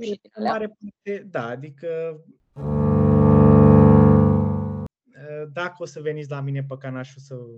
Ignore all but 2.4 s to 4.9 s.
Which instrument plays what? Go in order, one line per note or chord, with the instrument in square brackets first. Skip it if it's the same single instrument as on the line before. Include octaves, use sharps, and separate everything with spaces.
[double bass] D2 G2